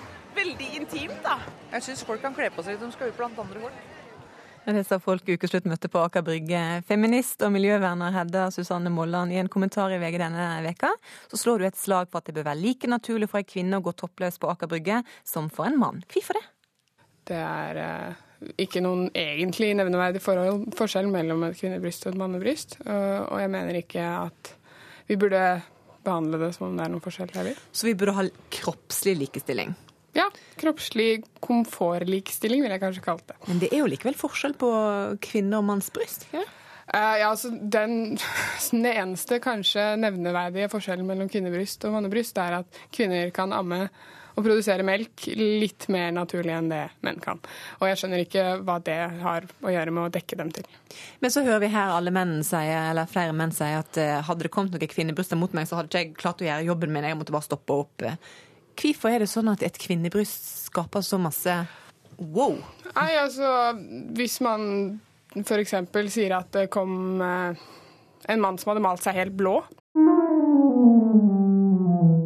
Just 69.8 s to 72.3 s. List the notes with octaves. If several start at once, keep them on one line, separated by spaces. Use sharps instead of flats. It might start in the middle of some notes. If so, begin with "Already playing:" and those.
D#4
F4
E4
D#4
D4
C#4
B3
A#3
A3
G#3
G3
F#3
F3
E3